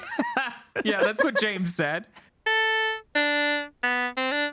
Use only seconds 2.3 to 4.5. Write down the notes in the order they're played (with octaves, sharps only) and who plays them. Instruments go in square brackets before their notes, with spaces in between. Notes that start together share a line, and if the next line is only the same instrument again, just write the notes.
[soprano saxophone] A4
D4
B3
C4
D4